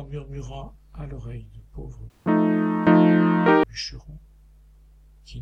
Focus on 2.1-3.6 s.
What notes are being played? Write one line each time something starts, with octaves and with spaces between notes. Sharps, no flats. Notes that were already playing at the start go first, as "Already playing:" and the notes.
F3 A3 D#4
F3 A3 D#4
D#4 G4 A#4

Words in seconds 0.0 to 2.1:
en murmurant à l'oreille du pauvre